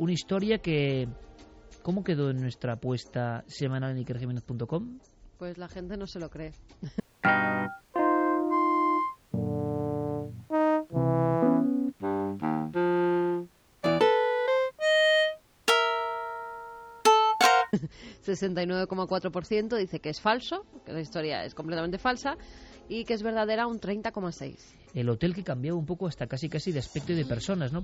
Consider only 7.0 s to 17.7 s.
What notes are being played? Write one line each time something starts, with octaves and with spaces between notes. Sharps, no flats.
G2 B2 D#4 G5 F6
D#4 F4 C5
C6
F#2 A#2 D3
D#4
C#2 C3 E3
B3 C#4
G2
D#2
F3
E2 E3 D5
A4 B4
C5
D#5
A#4 E5
A4
A#4 C5 F5 F#5